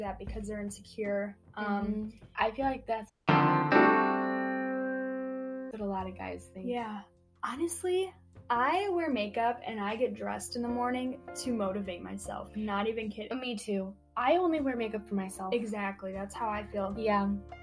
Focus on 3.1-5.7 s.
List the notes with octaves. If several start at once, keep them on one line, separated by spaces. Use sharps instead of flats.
D3 D#3 F3 C4
G3 A3 C4 D4 F#4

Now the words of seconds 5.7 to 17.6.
what a lot of guys think. Yeah. Honestly, I wear makeup and I get dressed in the morning to motivate myself. Not even kidding. me too. I only wear makeup for myself. Exactly. That's how I feel. Yeah.